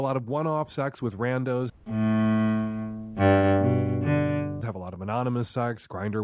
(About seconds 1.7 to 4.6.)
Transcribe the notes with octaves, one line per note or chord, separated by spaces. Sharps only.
A2
G2
B2
D3